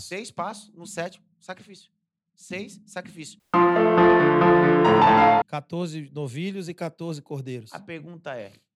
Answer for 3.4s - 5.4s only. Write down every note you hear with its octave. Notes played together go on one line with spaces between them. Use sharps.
F3 C6
A3
F3
D3
F3
D3
A2 A#5
A5
A2
F5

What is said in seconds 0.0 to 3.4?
Seis passos, no sétimo, sacrifício. Seis, sacrifício.